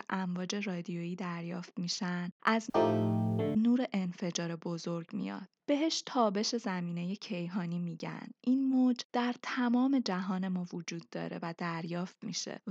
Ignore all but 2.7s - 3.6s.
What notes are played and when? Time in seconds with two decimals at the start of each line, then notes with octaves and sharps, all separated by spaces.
2.74 A2 F3 A3 D#4 G4
3.39 D3 A3